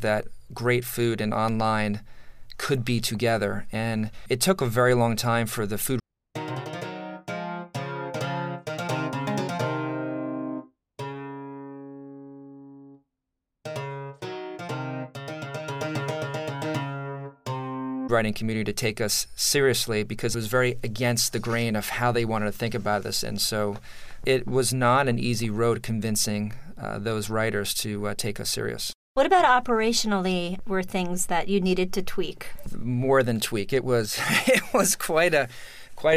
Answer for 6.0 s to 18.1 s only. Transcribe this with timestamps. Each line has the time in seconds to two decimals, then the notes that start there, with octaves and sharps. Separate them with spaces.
6.35 D#3 F#3
6.48 C3
6.56 C#3
6.66 D#3
6.73 F3
6.82 D#3 F#3
7.28 F3 G#3
7.75 C#3 F3
8.14 D#3
8.21 C#3 F3
8.67 D#3
8.78 F3
8.89 C3 D#3
9.13 C#3
9.27 G#3
9.38 F#3
9.49 F3
9.59 C3 D#3
10.99 C#3
13.65 D#3
13.76 C#3
14.22 D#3 F#3
14.59 F3
14.69 C3 D#3
15.15 C#3
15.28 D#3
15.42 C#3
15.54 D#3
15.68 C#3
15.81 D#3
15.95 C#3
16.08 D#3
16.22 C#3
16.34 D#3
16.48 C#3
16.62 D#3
16.74 C#3
17.46 C3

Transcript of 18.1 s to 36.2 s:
writing community to take us seriously because it was very against the grain of how they wanted to think about this. And so it was not an easy road convincing uh, those writers to uh, take us serious. What about operationally were things that you needed to tweak? More than tweak. It was it was quite a quite